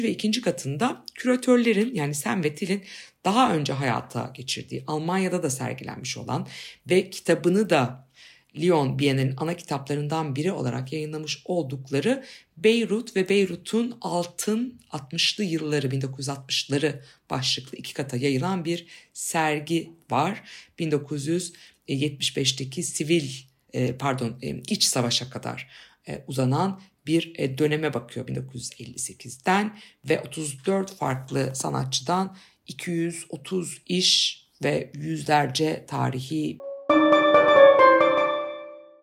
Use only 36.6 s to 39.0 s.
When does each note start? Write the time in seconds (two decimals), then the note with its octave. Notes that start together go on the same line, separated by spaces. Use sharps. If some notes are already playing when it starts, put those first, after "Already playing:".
Already playing: C#5
36.90 D#4 D5 D6
37.12 D5 D6
37.34 B4 D5 D6
37.48 D6
37.56 C#5 C#6
37.79 E4 C5 C6
38.01 D5 D6
38.17 D6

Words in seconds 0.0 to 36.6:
ve ikinci katında küratörlerin yani Sam ve Till'in daha önce hayata geçirdiği Almanya'da da sergilenmiş olan ve kitabını da Lyon Biennial'in ana kitaplarından biri olarak yayınlamış oldukları Beyrut ve Beyrut'un altın 60'lı yılları 1960'ları başlıklı iki kata yayılan bir sergi var. 1975'teki sivil e, pardon e, iç savaşa kadar e, uzanan bir döneme bakıyor 1958'den ve 34 farklı sanatçıdan 230 iş ve yüzlerce tarihi